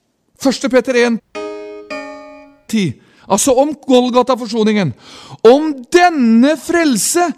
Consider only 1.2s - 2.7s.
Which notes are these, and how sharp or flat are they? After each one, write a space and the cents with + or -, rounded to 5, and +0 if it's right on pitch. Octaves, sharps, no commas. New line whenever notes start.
D#4 +0 G#4 +0
C#4 +25 D#5 -45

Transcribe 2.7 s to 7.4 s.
10. Altså om Golgata-forsoningen. Om denne frelse